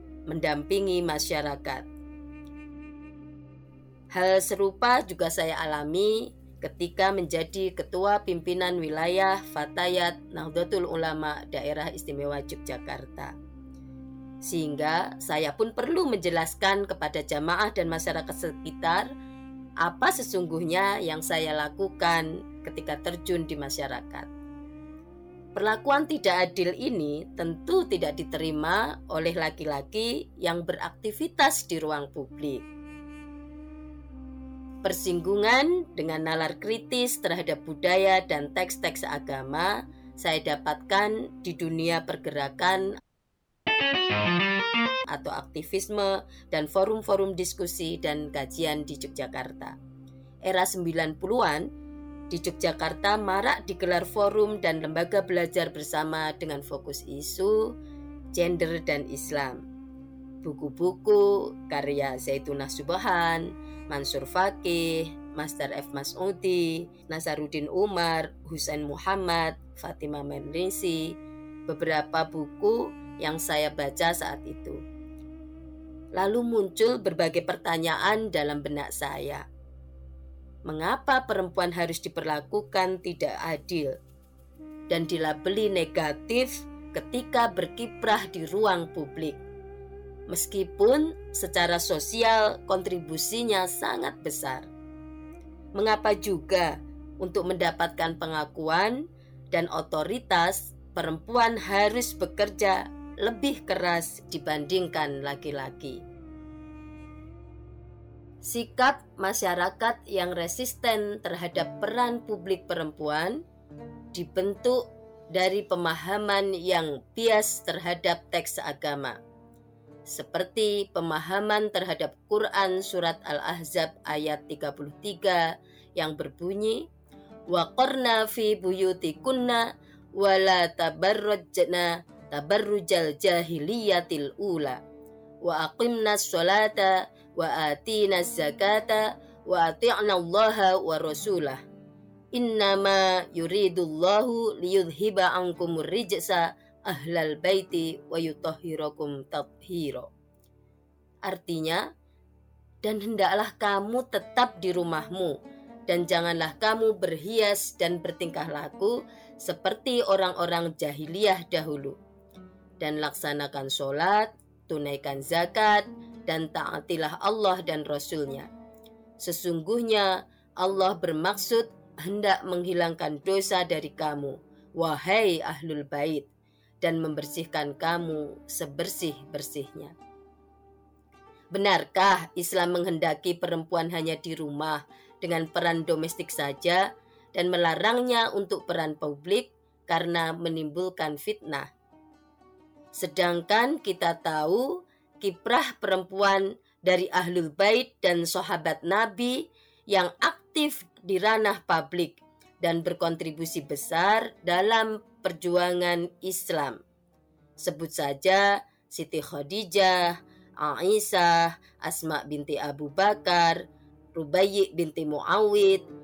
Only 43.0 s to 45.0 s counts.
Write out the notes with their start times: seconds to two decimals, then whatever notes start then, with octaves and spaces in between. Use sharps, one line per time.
43.68 A4
43.81 C#4
43.95 F#4
44.10 G#2
44.25 F3
44.40 G3
44.59 A#4
44.74 A#3
44.86 C5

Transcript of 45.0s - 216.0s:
atau aktivisme dan forum-forum diskusi dan kajian di Yogyakarta. Era 90-an di Yogyakarta marak digelar forum dan lembaga belajar bersama dengan fokus isu gender dan Islam. Buku-buku karya Zaitunah Subahan, Mansur Fakih, Master F. Masudi, Nasaruddin Umar, Husain Muhammad, Fatimah Menrisi, beberapa buku yang saya baca saat itu. Lalu muncul berbagai pertanyaan dalam benak saya mengapa perempuan harus diperlakukan tidak adil dan dilabeli negatif ketika berkiprah di ruang publik. Meskipun secara sosial kontribusinya sangat besar. Mengapa juga untuk mendapatkan pengakuan dan otoritas perempuan harus bekerja lebih keras dibandingkan laki-laki? Sikap masyarakat yang resisten terhadap peran publik perempuan dibentuk dari pemahaman yang bias terhadap teks agama, seperti pemahaman terhadap Quran Surat Al-Ahzab ayat 33 yang berbunyi, Wa buyutikunna wa la tabarrajna tabarrujal jahiliyatil ula wa atina zakata wa ati'na Allah wa rasulah. Innama yuridullahu liyudhiba ankum rijsa ahlal baiti wa yutahhirakum tathira. Artinya, dan hendaklah kamu tetap di rumahmu, dan janganlah kamu berhias dan bertingkah laku seperti orang-orang jahiliyah dahulu. Dan laksanakan sholat, tunaikan zakat, dan taatilah Allah dan Rasulnya. Sesungguhnya Allah bermaksud hendak menghilangkan dosa dari kamu, wahai ahlul bait, dan membersihkan kamu sebersih-bersihnya. Benarkah Islam menghendaki perempuan hanya di rumah dengan peran domestik saja dan melarangnya untuk peran publik karena menimbulkan fitnah? Sedangkan kita tahu kiprah perempuan dari ahlul bait dan sahabat Nabi yang aktif di ranah publik dan berkontribusi besar dalam perjuangan Islam. Sebut saja Siti Khadijah, Aisyah, Asma binti Abu Bakar, Rubayyi binti Muawid